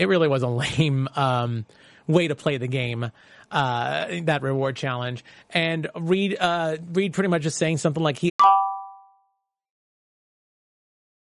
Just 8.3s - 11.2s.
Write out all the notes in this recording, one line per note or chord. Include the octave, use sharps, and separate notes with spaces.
G5 B5 D6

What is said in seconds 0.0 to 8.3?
It really was a lame um, way to play the game. Uh, that reward challenge and Reed, uh, Reed pretty much is saying something like he